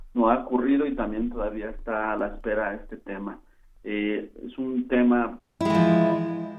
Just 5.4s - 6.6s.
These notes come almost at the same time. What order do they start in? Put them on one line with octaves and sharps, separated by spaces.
E4 G#3 E3 F3